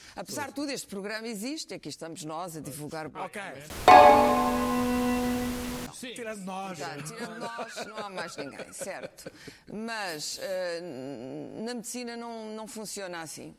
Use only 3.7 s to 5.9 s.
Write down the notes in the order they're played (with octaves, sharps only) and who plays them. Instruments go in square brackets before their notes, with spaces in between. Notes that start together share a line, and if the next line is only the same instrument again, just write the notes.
[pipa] A3 G#5 [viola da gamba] B3 [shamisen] D4 F#5 [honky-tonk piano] C6